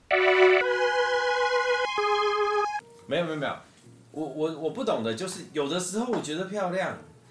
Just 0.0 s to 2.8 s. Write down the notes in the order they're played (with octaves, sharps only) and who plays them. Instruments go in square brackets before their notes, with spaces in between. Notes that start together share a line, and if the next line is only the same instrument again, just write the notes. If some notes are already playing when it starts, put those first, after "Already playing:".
[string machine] F#4 B5 [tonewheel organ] D5 E5 F#5
[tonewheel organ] B4 [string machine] G#5 C6
[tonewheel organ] G#4
[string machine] G#5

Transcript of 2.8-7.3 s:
没有没有没有，我我我不懂的就是有的时候我觉得漂亮。